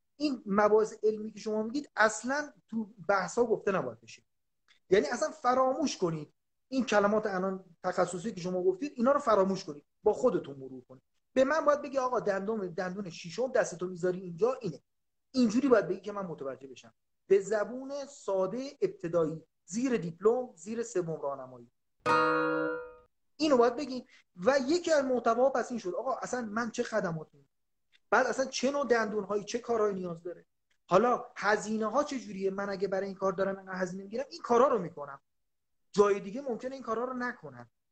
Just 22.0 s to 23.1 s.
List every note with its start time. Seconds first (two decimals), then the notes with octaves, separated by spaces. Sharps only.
22.06 D#3 B4 C#5 D#5 A#5 F6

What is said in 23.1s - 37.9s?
اینو باید بگین و یکی از محتوا پس این شد. آقا اصلا من چه خدماتی بعد اصلا چه نوع دندون هایی چه کارهایی نیاز داره؟ حالا هزینه ها چه جوریه؟ من اگه برای این کار دارم اینقدر هزینه می‌گیرم این کارا رو می‌کنم. جای دیگه ممکنه این کارا رو نکنم.